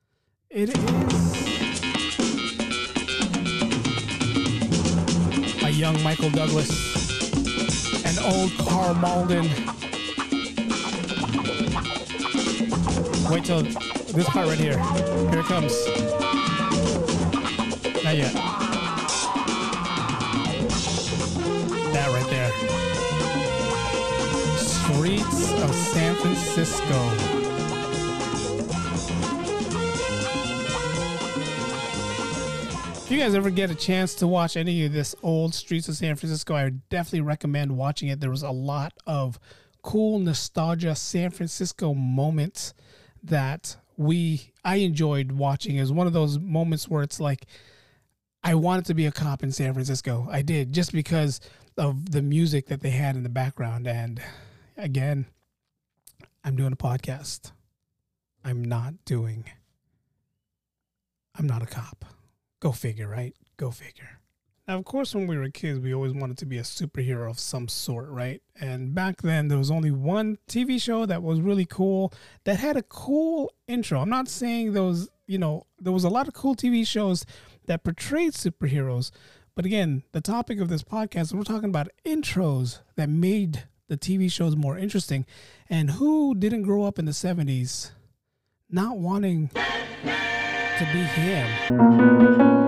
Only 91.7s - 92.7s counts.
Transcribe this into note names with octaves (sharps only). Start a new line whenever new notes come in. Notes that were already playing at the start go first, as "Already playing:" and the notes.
Already playing: B2
A#2 A#3
A#2 B3
A#2 B3
A#2 C#4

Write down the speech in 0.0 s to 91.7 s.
It is a young Michael Douglas, an old Karl Malden. Wait till this part right here. Here it comes. Not yet. That right there. Streets of San Francisco. If you guys ever get a chance to watch any of this old Streets of San Francisco, I would definitely recommend watching it. There was a lot of cool nostalgia San Francisco moments that we I enjoyed watching. is one of those moments where it's like I wanted to be a cop in San Francisco. I did just because of the music that they had in the background. And again, I'm doing a podcast. I'm not doing I'm not a cop. Go figure, right? Go figure. Now, of course, when we were kids, we always wanted to be a superhero of some sort, right? And back then, there was only one TV show that was really cool, that had a cool intro. I'm not saying those, you know, there was a lot of cool TV shows that portrayed superheroes. But again, the topic of this podcast, we're talking about intros that made the TV shows more interesting. And who didn't grow up in the 70s not wanting to be him?